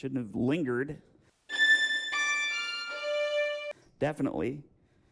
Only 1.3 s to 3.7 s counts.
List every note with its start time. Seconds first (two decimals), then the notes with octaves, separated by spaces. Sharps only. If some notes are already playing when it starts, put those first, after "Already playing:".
1.52 A6
2.13 D6
2.51 F6
2.93 D5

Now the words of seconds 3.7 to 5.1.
definitely.